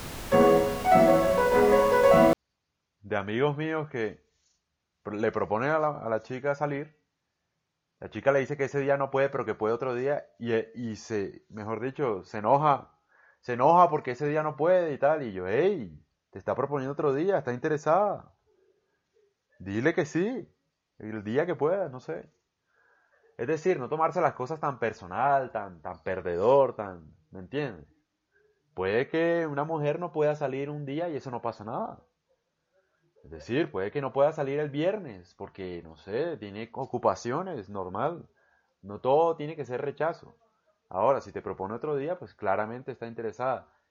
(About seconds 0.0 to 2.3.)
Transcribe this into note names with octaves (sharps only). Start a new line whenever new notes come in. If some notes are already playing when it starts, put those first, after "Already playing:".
G#2 E3 G#3 B3 C#5
F#5
F#2 E3 B3 E5
C#5
C#5
B4
G#2 G#3 B3 B4
C#5
B4
C#5
E3 B3 E5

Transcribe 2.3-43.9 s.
de amigos míos que le proponen a la, a la chica salir, la chica le dice que ese día no puede, pero que puede otro día, y, y se, mejor dicho, se enoja, se enoja porque ese día no puede y tal, y yo, hey, te está proponiendo otro día, está interesada. Dile que sí, el día que pueda, no sé. Es decir, no tomarse las cosas tan personal, tan, tan perdedor, tan... ¿Me entiendes? Puede que una mujer no pueda salir un día y eso no pasa nada. Es decir, puede que no pueda salir el viernes porque, no sé, tiene ocupaciones, normal. No todo tiene que ser rechazo. Ahora, si te propone otro día, pues claramente está interesada.